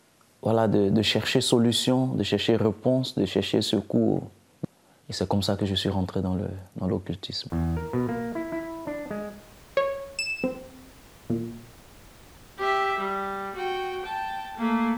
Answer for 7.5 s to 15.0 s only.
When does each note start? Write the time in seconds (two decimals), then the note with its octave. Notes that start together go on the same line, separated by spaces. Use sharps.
7.52 E2
7.77 A#4
7.93 B2
8.09 A#3
8.35 E4
8.52 E4
8.87 D4
9.11 G#3
9.77 C#5
10.19 E7
10.44 C4
11.30 A#2
12.59 G4 E5
12.99 G3
13.55 F#4 G5
14.01 G5 A5
14.57 A3 A#3